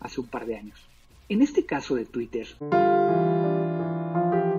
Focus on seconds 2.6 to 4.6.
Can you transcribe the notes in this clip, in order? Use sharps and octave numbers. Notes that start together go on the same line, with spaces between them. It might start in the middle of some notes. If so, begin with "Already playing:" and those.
Already playing: D3
G3 F4
E3
D4
E3
F3 F4
G4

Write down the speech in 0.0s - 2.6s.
hace un par de años. En este caso de Twitter,